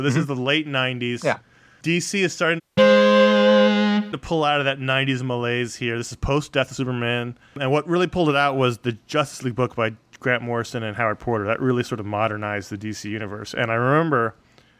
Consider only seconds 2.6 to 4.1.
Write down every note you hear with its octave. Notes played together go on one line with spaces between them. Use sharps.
G#3 C5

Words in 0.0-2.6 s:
so this is the late 90s Mm-hmm. Yeah. DC is starting